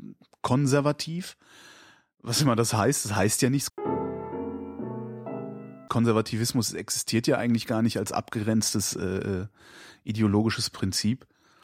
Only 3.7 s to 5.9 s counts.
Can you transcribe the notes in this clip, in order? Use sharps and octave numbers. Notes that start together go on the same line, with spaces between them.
G#4
F2 C3 E3 G3 A#3 A4
F2 C#3 F#3 A3 A#4
B2 F#3 A3
C3 D#3 G#3 E5